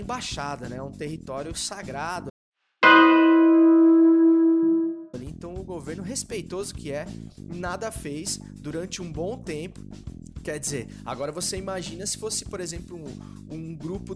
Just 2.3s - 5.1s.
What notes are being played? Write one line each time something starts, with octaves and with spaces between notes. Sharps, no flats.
E4 B4 C5 D#5 F#6